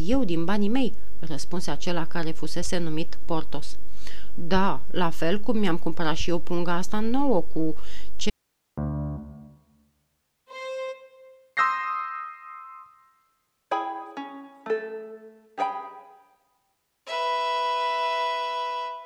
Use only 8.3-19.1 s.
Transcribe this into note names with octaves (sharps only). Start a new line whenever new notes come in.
D2
C5
C6 D#6 E6 G6 A#6 C7
E4 G#4 G5 B5
C#4
A3 A4
G4 G#4 A#4 G5 B5
B4 E5